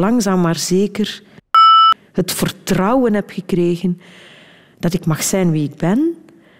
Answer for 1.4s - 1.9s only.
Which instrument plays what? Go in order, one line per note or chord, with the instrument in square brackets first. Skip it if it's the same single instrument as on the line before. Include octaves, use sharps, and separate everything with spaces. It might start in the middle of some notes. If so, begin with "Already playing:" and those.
[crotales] E6